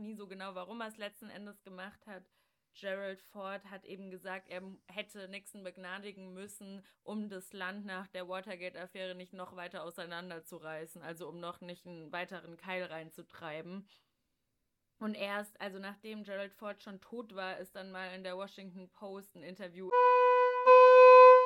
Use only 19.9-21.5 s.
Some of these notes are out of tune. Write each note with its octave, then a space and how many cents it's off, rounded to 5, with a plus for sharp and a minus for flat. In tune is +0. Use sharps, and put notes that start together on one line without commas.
B4 +10
B4 +45